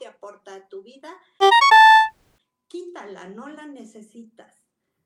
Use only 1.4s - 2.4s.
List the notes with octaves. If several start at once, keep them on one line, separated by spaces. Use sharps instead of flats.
G4
A#5
C#6
A5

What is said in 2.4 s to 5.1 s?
quítala, no la necesitas.